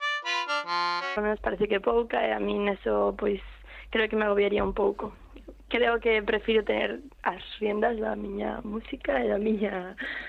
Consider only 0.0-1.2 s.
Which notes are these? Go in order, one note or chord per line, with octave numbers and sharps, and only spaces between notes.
D5
F4 B4 B5
D4 F6
F3
C#4 F#4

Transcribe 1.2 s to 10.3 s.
lo menos parece que pouca e a min eso, pois creo que me agobiaría un pouco. Creo que prefiro tener as riendas da miña música e da miña